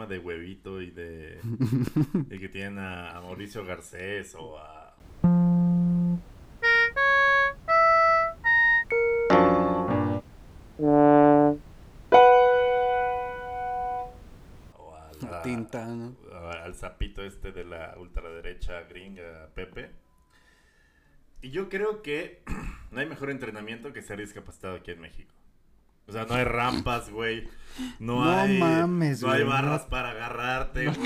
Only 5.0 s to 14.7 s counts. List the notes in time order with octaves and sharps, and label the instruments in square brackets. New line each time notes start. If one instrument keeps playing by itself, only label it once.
[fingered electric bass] F3
[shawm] A#4
C#5
E5
A#5
[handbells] A#4 C#7
[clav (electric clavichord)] F#2 F3 [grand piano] D4 A5 [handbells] G#5 C#6
[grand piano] G2 A#2
[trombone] D3
[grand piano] B4 F#5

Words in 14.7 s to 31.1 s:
O a la- Tinta, ¿no? a- al sapito este de la ultraderecha gringa, Pepe. Y yo creo que no hay mejor entrenamiento que ser discapacitado aquí en México. O sea, no hay rampas, güey. No, No hay. mames, No hay barras no- para agarrarte, no güey.